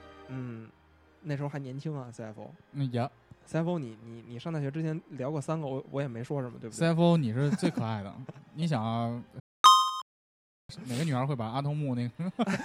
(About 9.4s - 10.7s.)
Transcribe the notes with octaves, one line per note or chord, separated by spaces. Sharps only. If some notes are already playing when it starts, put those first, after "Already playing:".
C6 D#6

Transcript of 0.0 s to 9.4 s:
嗯，那时候还年轻啊，CFO。嗯呀 CFO，你你你上大学之前聊过三个，我我也没说什么，对不对？，CFO 你是最可爱的。你想啊，